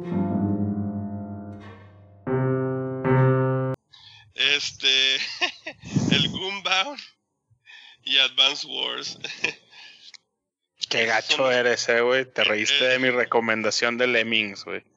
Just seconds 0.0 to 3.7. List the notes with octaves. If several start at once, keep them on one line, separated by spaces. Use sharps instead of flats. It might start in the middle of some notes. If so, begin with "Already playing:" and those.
Already playing: F3
G2
G#2
C3
C3